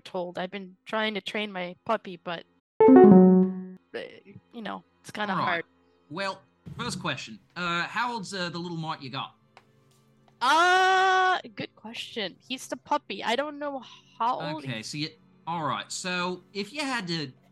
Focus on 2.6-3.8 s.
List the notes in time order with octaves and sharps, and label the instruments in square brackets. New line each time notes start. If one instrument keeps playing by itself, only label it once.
[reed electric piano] A4
C4
F#4
G#3
F#3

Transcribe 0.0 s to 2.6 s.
told? I've been trying to train my puppy, but